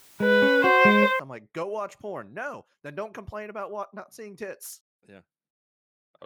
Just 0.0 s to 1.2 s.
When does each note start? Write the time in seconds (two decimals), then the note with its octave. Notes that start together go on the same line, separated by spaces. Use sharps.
0.20 G#3 B4
0.42 C#4
0.63 F#4 C5
0.85 G#3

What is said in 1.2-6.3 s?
I'm like, "Go watch porn." No, then don't complain about what not seeing tits. Yeah. I